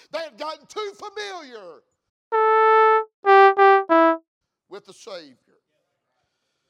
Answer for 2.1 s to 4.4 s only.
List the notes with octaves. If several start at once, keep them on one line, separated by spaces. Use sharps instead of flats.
A4
G4
G4
E4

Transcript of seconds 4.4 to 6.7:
with the Savior.